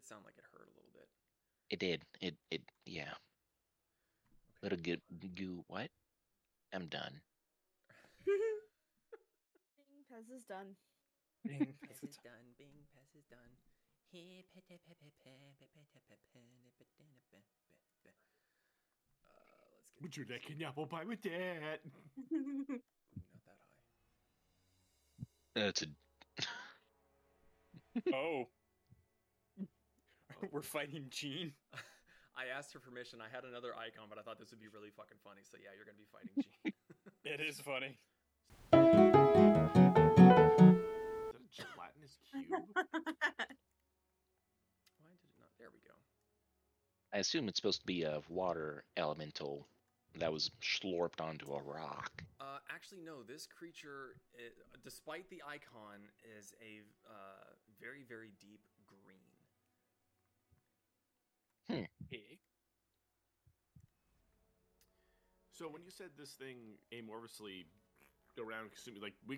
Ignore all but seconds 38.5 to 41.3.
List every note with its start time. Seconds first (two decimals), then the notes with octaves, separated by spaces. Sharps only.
38.72 C#3 E4
38.93 G#3 D#4 F#4
39.13 C#3 G#4
39.35 G#3 D#4 F#4
39.55 D#2
39.75 C#3 F#3 B3 F#4
39.95 D#2 A4
40.16 C#3 F#3 B3 F#4
40.30 B4
40.36 D#2 A4
40.58 D#3 F#3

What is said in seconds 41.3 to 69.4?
that a gelatinous cube? Why did it not? There we go. I assume it's supposed to be a water elemental that was slurped onto a rock. Uh, actually, no. This creature, it, despite the icon, is a uh, very, very deep green. Hey. so when you said this thing amorphously around Kasumi, like we